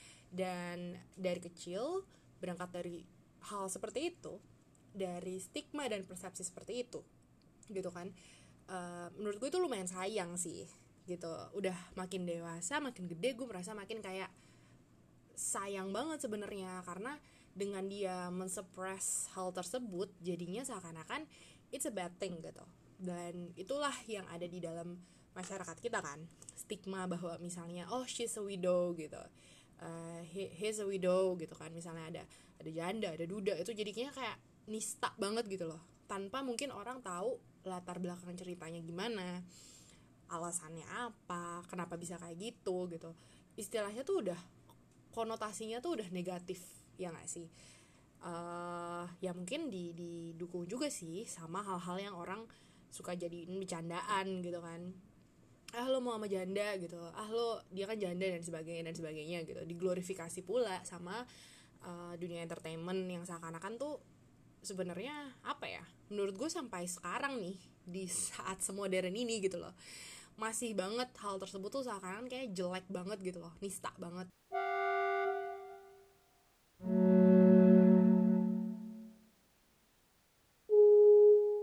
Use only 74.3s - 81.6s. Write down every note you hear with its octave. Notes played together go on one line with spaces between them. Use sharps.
G4 F5 F#5
F#3 A3
G#4